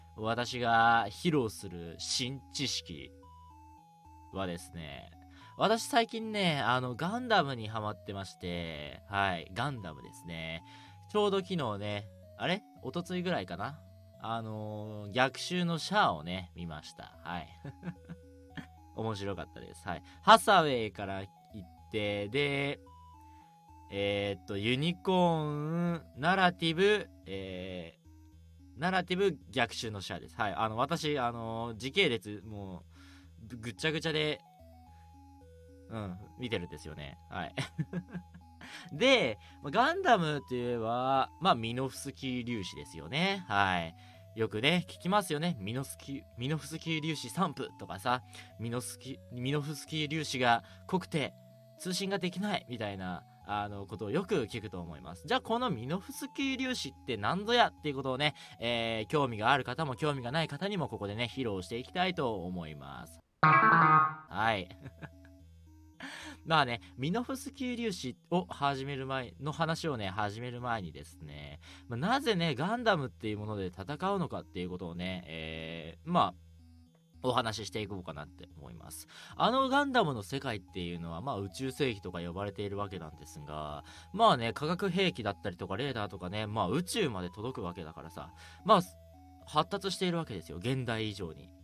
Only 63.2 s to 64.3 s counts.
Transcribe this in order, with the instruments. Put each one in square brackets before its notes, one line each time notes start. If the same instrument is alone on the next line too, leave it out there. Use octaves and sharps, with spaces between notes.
[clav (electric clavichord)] D#3
E4
A3
E3
D#3